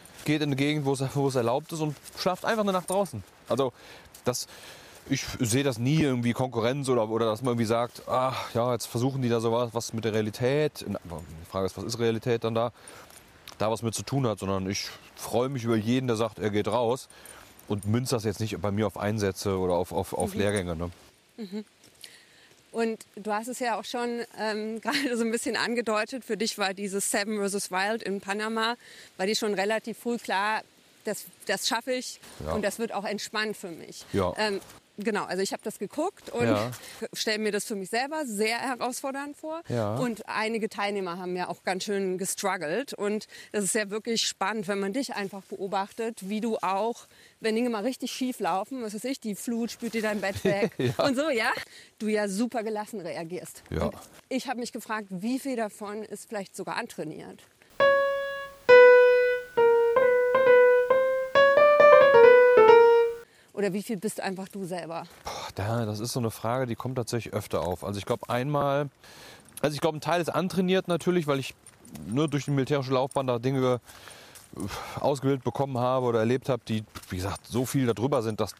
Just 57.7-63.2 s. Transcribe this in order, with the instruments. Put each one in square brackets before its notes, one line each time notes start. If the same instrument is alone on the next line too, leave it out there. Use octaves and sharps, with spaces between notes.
[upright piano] C#5
B4
A#4
C5
B4
C5
B4
C5
C#5
D5
D5
C5
C#5
A#4
B4
A4
A#4